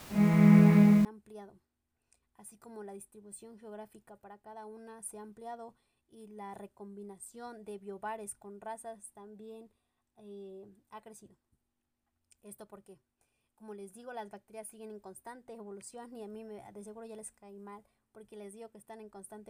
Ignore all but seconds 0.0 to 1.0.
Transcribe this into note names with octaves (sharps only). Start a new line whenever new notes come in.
E3 G#3